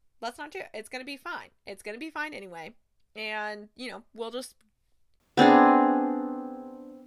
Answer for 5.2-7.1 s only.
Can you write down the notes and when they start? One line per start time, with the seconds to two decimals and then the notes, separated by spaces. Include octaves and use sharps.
5.37 B3 C4 D4 G#4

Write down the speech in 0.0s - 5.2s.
Let's not do it. It's going to be fine. It's going to be fine anyway. And, you know, we'll just,